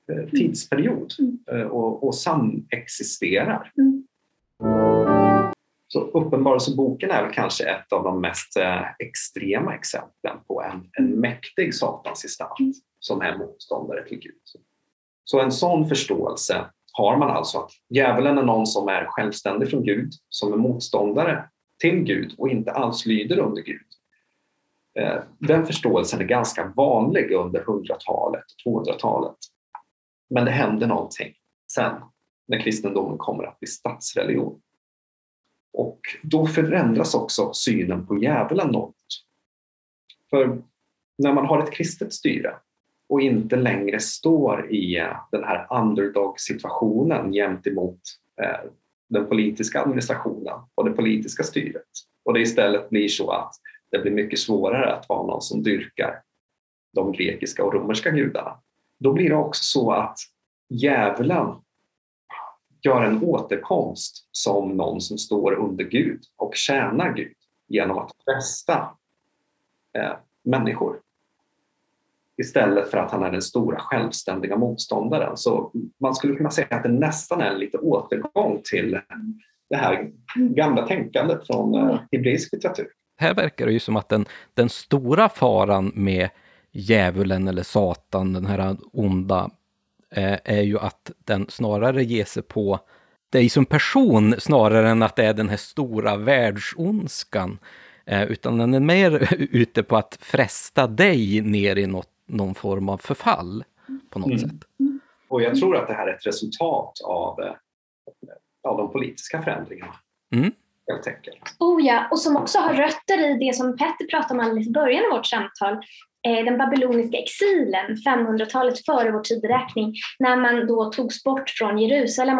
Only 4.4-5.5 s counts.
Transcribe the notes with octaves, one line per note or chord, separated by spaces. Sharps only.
A1 D#2 A2 A4
A2 F#3 D4 G4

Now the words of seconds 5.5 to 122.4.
Så Uppenbarelseboken är väl kanske ett av de mest eh, extrema exemplen på en, en mäktig satansgestalt Mm. som är motståndare till Gud. Så en sån förståelse har man alltså att djävulen är någon som är självständig från Gud, som är motståndare till Gud och inte alls lyder under Gud. Eh, Den förståelsen är ganska vanlig under 100-talet och 200-talet. Men det händer någonting sen när kristendomen kommer att bli statsreligion. Och då förändras också synen på djävulen något. För när man har ett kristet styre och inte längre står i eh, den här underdog-situationen gentemot eh, den politiska administrationen och det politiska styret. Och det istället blir så att det blir mycket svårare att vara någon som dyrkar de grekiska och romerska gudarna. Då blir det också så att djävulen gör en återkomst som någon som står under Gud och tjänar Gud genom att fresta eh, människor. Istället för att han är den stora självständiga motståndaren. Så man skulle kunna säga att det nästan är en lite återgång till det här gamla tänkandet från eh, hebreisk litteratur. Här verkar det ju som att den, den stora faran med djävulen eller Satan, den här onda, eh, är ju att den snarare ger sig på dig som person snarare än att det är den här stora världsondskan. Eh, utan den är mer ute på att fresta dig ner i något, någon form av förfall på något Mm. sätt. Och jag tror att det här är ett resultat av, eh, av de politiska förändringarna. Mm. Helt enkelt. Oh ja, och som också har rötter i det som Petter pratade om alldeles i början av vårt samtal, Eh, den babyloniska exilen, 500-talet före vår tideräkning, när man då togs bort från Jerusalem